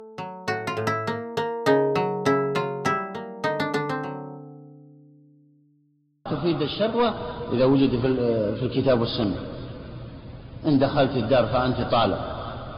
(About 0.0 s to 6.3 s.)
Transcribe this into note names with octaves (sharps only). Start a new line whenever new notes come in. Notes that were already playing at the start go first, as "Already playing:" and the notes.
Already playing: A3
F#3
A2 F#4
F4
A2
E4
A#3
A#3
C#3 D#4
F#3
C#3 E4
F#3 F4
G3 E4
A#3
D3 D#4
D4
D3 D4
C4
F#3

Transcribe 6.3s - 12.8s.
تفيد الشر إذا وجد في الكتاب والسنة. إن دخلت الدار فأنت طالق